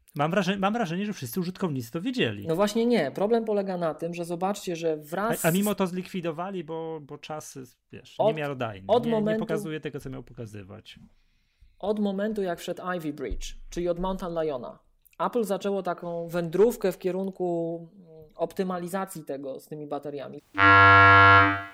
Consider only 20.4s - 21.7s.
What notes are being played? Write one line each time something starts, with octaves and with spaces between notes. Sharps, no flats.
G2